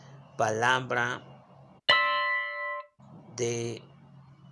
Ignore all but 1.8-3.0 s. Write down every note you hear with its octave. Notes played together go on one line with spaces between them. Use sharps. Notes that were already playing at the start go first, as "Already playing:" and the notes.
D5 C6 E6 B6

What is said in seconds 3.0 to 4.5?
de